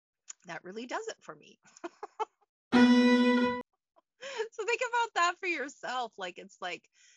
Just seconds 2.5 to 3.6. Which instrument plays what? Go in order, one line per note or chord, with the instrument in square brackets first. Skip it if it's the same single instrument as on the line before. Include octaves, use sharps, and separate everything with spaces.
[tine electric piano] A#3 B3 [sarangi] B4